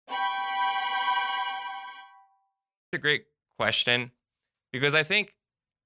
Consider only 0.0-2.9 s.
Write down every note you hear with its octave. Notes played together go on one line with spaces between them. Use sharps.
G5 B5 C#6 G6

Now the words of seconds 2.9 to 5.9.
a great question because I think